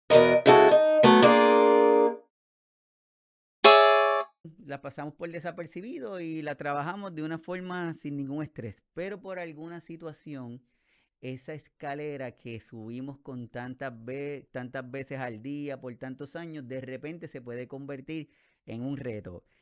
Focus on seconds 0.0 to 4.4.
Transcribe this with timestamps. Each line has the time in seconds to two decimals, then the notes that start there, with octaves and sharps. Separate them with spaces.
0.10 E2 B2 G#3 A#4 D#5
0.46 C#3 G#3 E4 F#4 A4
0.71 D#4
1.03 F#3 A3 B3
1.22 A#3 D4 F4 G#4
3.64 G#4 C#5 D5 E5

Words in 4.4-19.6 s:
la pasamos por desapercibido y la trabajamos de una forma sin ningún estrés. Pero por alguna situación esa escalera que subimos con tantas, tantas veces al día por tantos años, de repente se puede convertir en un reto.